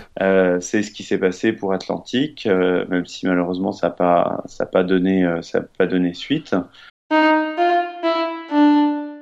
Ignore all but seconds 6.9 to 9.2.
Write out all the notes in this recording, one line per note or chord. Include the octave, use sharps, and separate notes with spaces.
D#4
F4
E4
D4